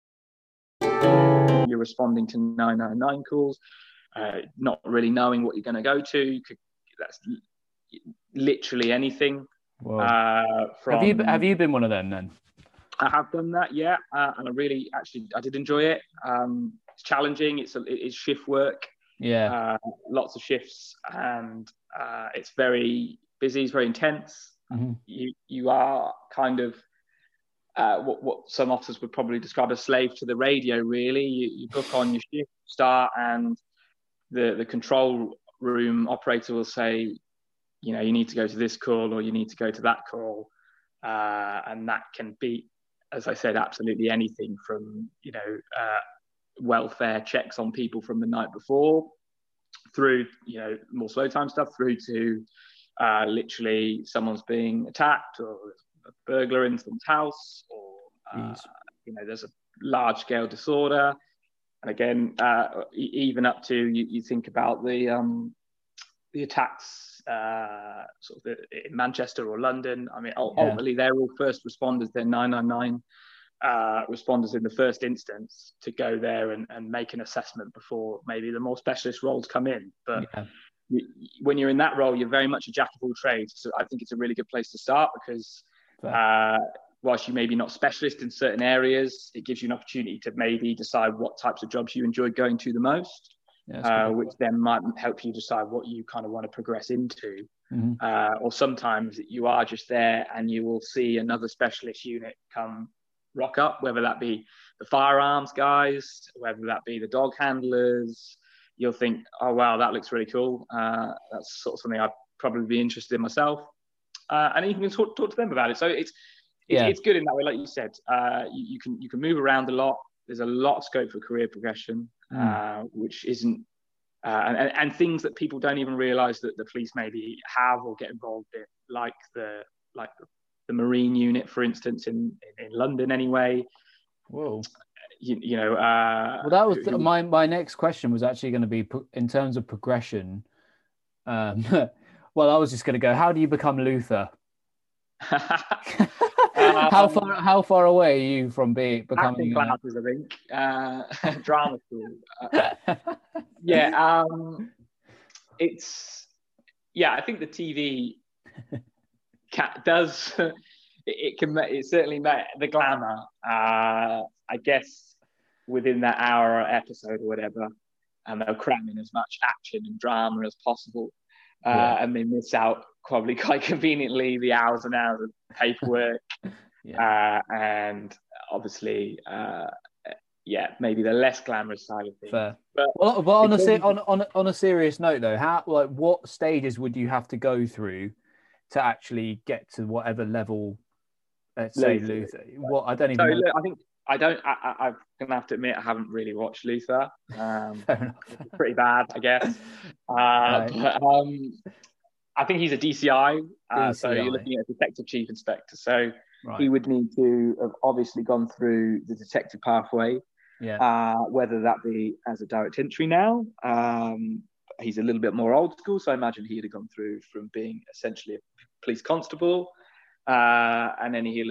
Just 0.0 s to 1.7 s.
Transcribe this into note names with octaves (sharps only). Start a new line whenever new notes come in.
G4 A4
C#3 E3
C4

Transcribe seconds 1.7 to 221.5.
you're responding to 999 calls uh, not really knowing what you're going to go to. You could that's literally anything. Uh, from, have you have you been one of them then? I have done that yeah uh, and i really actually i did enjoy it. Um, it's challenging it's a, it's shift work. Yeah. Uh, lots of shifts and uh, it's very busy, it's very intense. Mm-hmm. You you are kind of uh, what, what some officers would probably describe as slave to the radio. Really, you, you book on your shift start, and the the control room operator will say, you know, you need to go to this call or you need to go to that call. Uh, and that can be, as I said, absolutely anything from, you know, uh, welfare checks on people from the night before through, you know, more slow time stuff through to uh, literally someone's being attacked or a burglar in someone's house or, uh, you know, there's a large scale disorder. And again, uh, even up to you, you think about the um, the attacks uh, sort of the, in Manchester or London. I mean, ultimately, yeah. they're all first responders. They're 999 uh, responders in the first instance to go there and, and make an assessment before maybe the more specialist roles come in. But yeah. You, when you're in that role, you're very much a jack of all trades. So I think it's a really good place to start because uh, whilst you may be not specialist in certain areas, it gives you an opportunity to maybe decide what types of jobs you enjoy going to the most uh, which then might help you decide what you kind of want to progress into. Mm-hmm. Uh, or sometimes you are just there and you will see another specialist unit come rock up, whether that be the firearms guys, whether that be the dog handlers. You'll think, oh, wow, that looks really cool. Uh, that's sort of something I'd probably be interested in myself. Uh, and you can talk, talk to them about it. So it's, it's, yeah. it's good in that way. Like you said, uh, you, you, can, you can move around a lot. There's a lot of scope for career progression mm. uh, which isn't uh, and, and things that people don't even realise that the police maybe have or get involved in, like the like the, the marine unit, for instance, in, in, in London anyway. Whoa. You, you know. Uh, well, that was who, my my next question was actually going to be in terms of progression. Um, well, I was just going to go. How do you become Luther? how um, far how far away are you from being becoming classes? I think uh, drama school. Uh, yeah, um, it's yeah. I think the TV cat does it can it certainly met the glamour. Uh, I guess within that hour episode or whatever, and they'll cram in as much action and drama as possible. Uh, yeah. and they miss out probably quite conveniently the hours and hours of paperwork yeah. uh, and obviously uh, yeah maybe the less glamorous side of things Fair. but well, but on a on, on, on a serious note though how like what stages would you have to go through to actually get to whatever level let's say Luther, Luther. what I don't even so, know. I think I don't. I, am gonna have to admit I haven't really watched Luther. Um, pretty bad, I guess. Uh, right. but, um, I think he's a DCI, uh, DCI, so you're looking at a detective chief inspector. So right. he would need to have obviously gone through the detective pathway. Yeah. Uh, whether that be as a direct entry now, um, he's a little bit more old school, so I imagine he'd have gone through from being essentially a police constable, uh, and then he'll